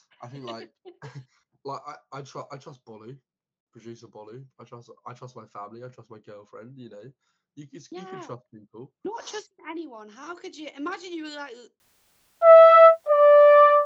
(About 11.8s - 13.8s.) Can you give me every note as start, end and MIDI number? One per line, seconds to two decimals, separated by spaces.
12.43 12.88 76
13.09 13.81 74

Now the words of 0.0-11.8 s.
I think like, like I, I trust, I trust Bolu, producer Bolu. I trust, I trust my family. I trust my girlfriend. You know, you, can you Yeah. can trust people. Not trusting anyone. How could you imagine you would like